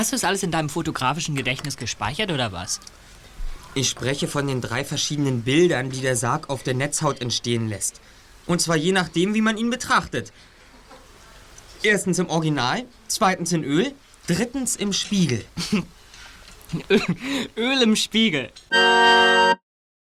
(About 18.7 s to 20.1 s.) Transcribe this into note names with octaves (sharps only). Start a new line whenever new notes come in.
F#3 A#3 A#5 G6